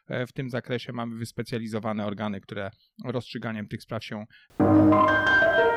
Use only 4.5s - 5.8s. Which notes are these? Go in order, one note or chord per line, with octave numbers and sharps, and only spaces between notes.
G#1
D#5
C6
G6
G6
E5
A#4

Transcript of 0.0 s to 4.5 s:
w tym zakresie mamy wyspecjalizowane organy, które rozstrzyganiem tych spraw się